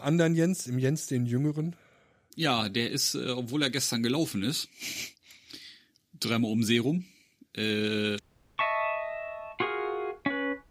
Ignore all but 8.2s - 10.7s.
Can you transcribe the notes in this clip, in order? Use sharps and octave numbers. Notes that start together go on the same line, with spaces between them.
D#5 E5 A5 C#6
F4 F#4 G#4 A#4 F5
C#4 B4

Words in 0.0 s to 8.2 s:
anderen Jens, dem Jens, den Jüngeren? ja, der ist, äh, obwohl er gestern gelaufen ist, dreimal um See rum. Äh,